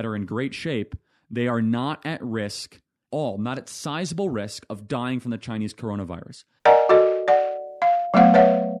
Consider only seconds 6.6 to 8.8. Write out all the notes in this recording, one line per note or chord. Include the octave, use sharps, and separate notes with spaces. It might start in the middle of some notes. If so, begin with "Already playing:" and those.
A#4 D5 D#5 F#5 G#5 A#5
F#4 A4 D#5
D5 F#5
F5
F#3 A3 B3 C5 F5 F#5
B4 C#5 E5 F#5